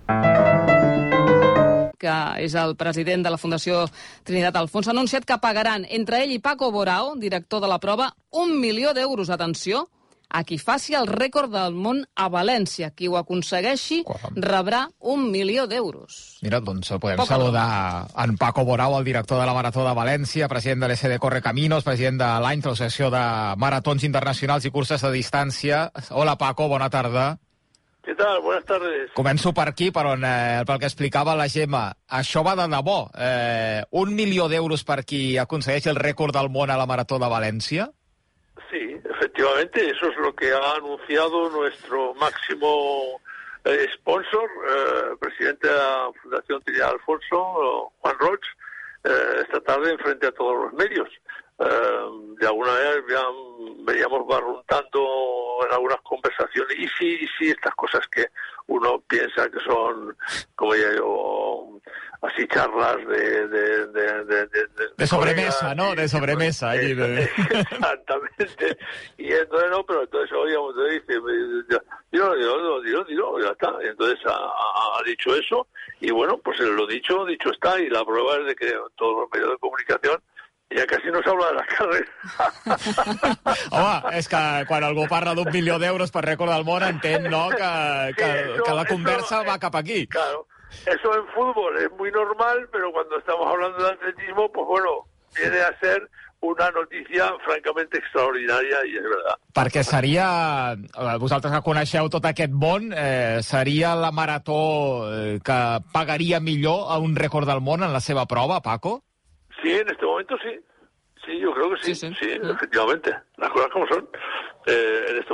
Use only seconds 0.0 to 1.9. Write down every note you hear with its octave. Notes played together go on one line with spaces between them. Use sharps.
A2
E3 E5
G#2 D#5
E5
E3
D3 E5
D3
D3
D#3 C5
G#2 B4
G#2 C5
D3 D#5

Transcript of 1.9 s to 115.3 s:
que és el president de la Fundació Trinitat Alfons, ha anunciat que pagaran entre ell i Paco Borao, director de la prova, un milió d'euros, atenció, a qui faci el rècord del món a València. Qui ho aconsegueixi rebrà un milió d'euros. Mira, doncs podem Poca saludar en Paco Borau, el director de la Marató de València, president de l'SD Corre Caminos, president de l'any de l'Associació de Maratons Internacionals i Curses de Distància. Hola, Paco, bona tarda. Què tal? Buenas tardes. Començo per aquí, per on, eh, pel que explicava la Gemma. Això va de debò. Eh, un milió d'euros per qui aconsegueix el rècord del món a la Marató de València? Efectivamente, eso es lo que ha anunciado nuestro máximo eh, sponsor, eh, presidente de la Fundación Trinidad Alfonso, Juan Roch, eh, esta tarde en frente a todos los medios. Eh, de alguna manera ya veníamos barruntando en algunas conversaciones y sí, y sí, estas cosas que uno piensa que son, como ya yo, así charlas de... De, de, de, de, de sobremesa, ¿no? De sobremesa. De... Exactamente. Y entonces, no, pero entonces oíamos, dice, dilo, dilo, dilo, dilo, ya está. Y entonces ha, dicho eso y bueno, pues lo dicho, dicho está y la prueba es de que todos los medios de comunicación ja quasi no s'habla de la carrera. Home, és que quan algú parla d'un milió d'euros per rècord del món entén, no?, que, que, sí, eso, que la conversa eso, va cap aquí. Claro, eso en fútbol es muy normal, pero cuando estamos hablando de atletismo, pues bueno, viene a ser una notícia francament extraordinària i és verdad. Perquè seria, eh, vosaltres que coneixeu tot aquest món, eh, seria la marató eh, que pagaria millor a un rècord del món en la seva prova, Paco? Sí, en este momento sí. Sí, yo creo que sí, sí, sí, sí efectivamente. Las cosas como son. Eh, en este